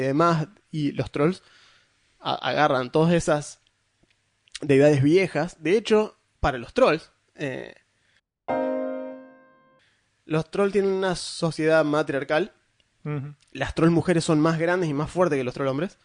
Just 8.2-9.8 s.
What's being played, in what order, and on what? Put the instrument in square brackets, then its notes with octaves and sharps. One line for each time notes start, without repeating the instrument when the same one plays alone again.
[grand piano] C4 D#4 A#4 F5 [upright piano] C5